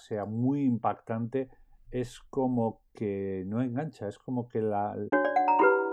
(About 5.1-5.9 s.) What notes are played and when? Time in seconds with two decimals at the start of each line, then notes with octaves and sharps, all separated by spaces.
5.12 D4 F#4 C#5
5.25 D5
5.36 F#5
5.48 A#5
5.59 E4 G4 B4 B5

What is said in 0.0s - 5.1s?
sea muy impactante, es como que no engancha, es como que la,